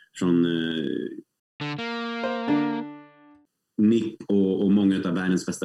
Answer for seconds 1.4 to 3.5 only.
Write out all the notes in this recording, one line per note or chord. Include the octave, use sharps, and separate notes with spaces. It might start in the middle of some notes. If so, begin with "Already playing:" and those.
D3
A#3
C5
D3 D4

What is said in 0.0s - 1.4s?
från uh,